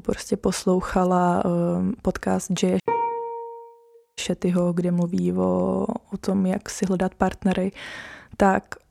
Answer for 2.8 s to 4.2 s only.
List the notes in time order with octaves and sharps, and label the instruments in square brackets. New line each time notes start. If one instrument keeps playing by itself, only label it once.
[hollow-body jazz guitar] A#4